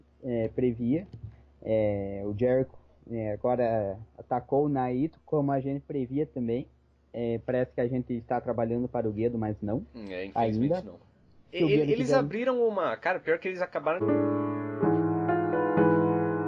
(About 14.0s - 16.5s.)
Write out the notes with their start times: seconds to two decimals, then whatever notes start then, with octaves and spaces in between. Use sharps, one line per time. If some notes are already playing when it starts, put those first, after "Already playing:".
Already playing: A2 G#3
14.08 D4
14.80 G#2 E3 G#3
15.28 F4
15.53 B4
15.77 G#2 E3 G#3 B4